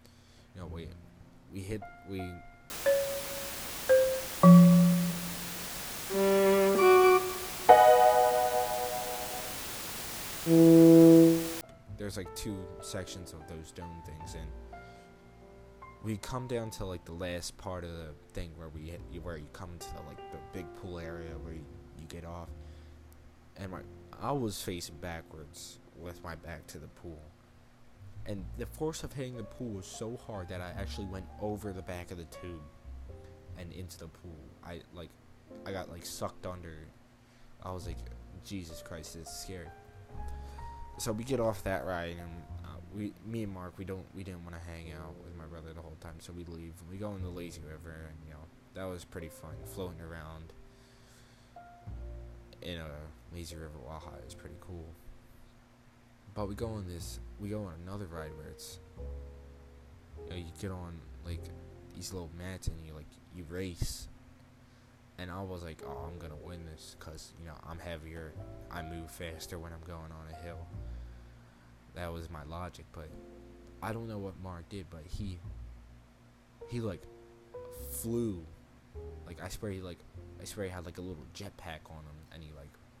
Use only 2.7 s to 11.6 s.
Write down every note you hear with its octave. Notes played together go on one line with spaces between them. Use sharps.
C#5
C5
F3
G3
F#4 D6
B4 D#5 F#5 G#5
E3